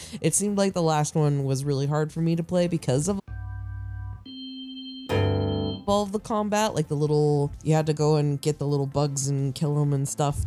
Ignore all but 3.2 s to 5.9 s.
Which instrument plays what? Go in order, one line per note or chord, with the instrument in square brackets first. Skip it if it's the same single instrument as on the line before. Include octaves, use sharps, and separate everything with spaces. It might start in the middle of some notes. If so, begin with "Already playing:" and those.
[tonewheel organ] B1 G2
C4
[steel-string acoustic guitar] D2 G2 [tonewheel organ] C4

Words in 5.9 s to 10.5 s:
all of the combat, like the little. You had to go and get the little bugs and kill them and stuff.